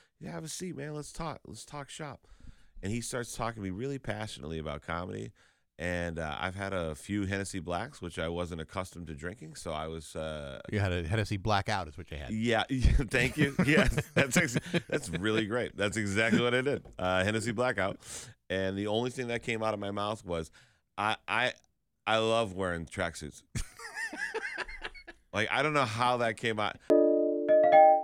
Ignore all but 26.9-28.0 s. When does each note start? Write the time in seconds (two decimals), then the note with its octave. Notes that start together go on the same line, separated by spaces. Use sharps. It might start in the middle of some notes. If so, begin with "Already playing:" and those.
Already playing: D4 F4 A4 D5 D#5
27.49 D#5
27.64 F5
27.72 D#5 G5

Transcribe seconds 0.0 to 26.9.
Yeah, have a seat, man. Let's talk. Let's talk shop. And he starts talking to me really passionately about comedy. And uh, I've had a few Hennessy Blacks, which I wasn't accustomed to drinking. So I was, uh, You had a Hennessy blackout, is what you had. yeah, thank you. Yeah, that's ex- that's really great. That's exactly what I did. Uh, Hennessy blackout, and the only thing that came out of my mouth was, "I I I love wearing tracksuits." like I don't know how that came out.